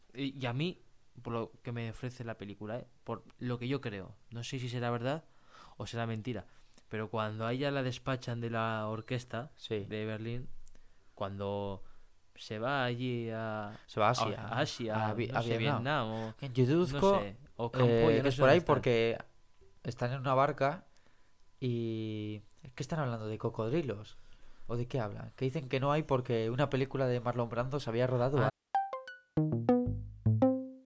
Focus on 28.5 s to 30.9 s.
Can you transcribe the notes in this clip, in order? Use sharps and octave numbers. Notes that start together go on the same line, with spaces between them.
G5
C5
F#6
D#3
A#2
B3
G#1
A2
C4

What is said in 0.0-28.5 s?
Y a mí, por lo que me ofrece la película, ¿eh? por lo que yo creo, no sé si será verdad o será mentira, pero cuando a ella la despachan de la orquesta Sí. de Berlín, cuando se va allí a... Se va a Asia. A, Asia, A Vi- no a sé, Vietnam. O... Yuduzco, no sé, o eh, Camboya, no que es por ahí están. porque están en una barca y... Es que están hablando de cocodrilos. ¿O de qué hablan? Que dicen que no hay porque una película de Marlon Brando se había rodado Ah,